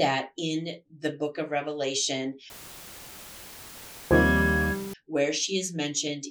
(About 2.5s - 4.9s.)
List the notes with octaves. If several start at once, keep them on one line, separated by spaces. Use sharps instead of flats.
D#2 C3 D#3 F3 G3 G#6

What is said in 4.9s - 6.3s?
where she is mentioned